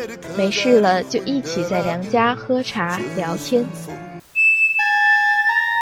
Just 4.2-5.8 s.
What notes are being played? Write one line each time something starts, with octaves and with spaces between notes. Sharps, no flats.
E7
G#5 A6
A#5